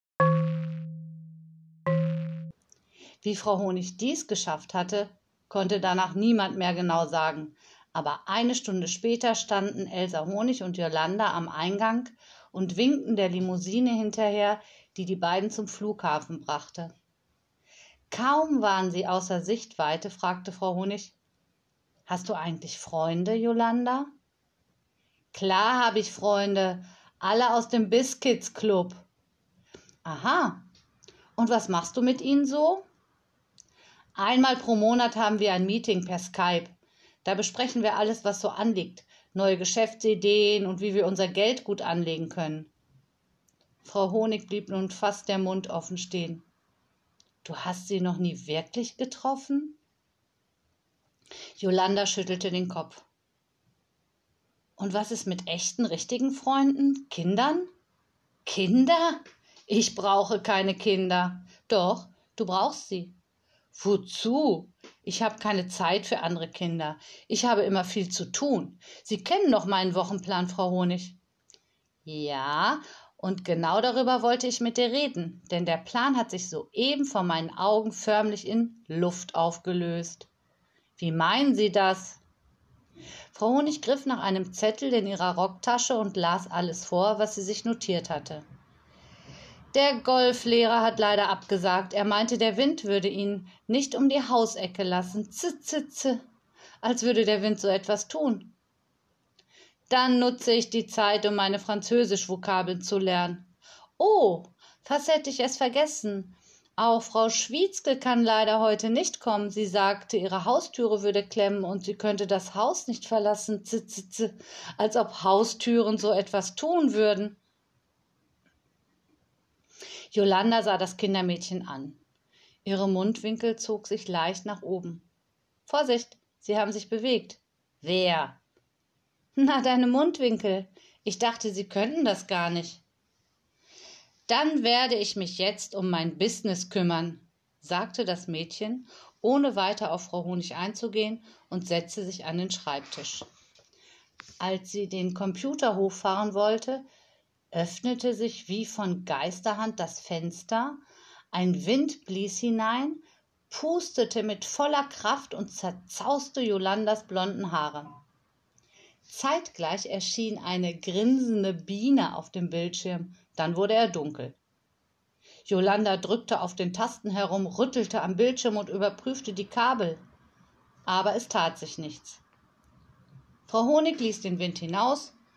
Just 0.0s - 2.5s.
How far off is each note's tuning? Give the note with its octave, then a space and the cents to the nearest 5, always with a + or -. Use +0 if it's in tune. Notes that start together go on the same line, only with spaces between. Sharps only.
E3 -45
E3 -25